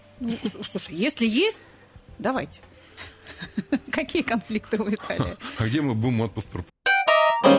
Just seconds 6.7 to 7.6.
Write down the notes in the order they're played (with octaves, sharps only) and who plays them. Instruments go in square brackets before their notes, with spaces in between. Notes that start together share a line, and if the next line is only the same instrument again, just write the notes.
[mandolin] F#5 G5
[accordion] D#5 [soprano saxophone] E5 [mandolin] A#5 D6
[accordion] D#3 A#3 [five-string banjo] G3 G#3 C#4 [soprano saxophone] C5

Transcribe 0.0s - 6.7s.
Ну, слушай, если есть, давайте. Какие конфликты у Италии? А где мы будем отпуск